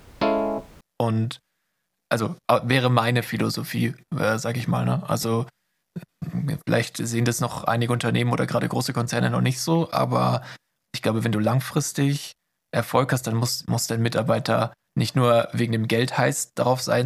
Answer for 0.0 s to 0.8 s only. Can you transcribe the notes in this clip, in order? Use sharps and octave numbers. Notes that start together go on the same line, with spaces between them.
G#3 C#4 E4 A4 F5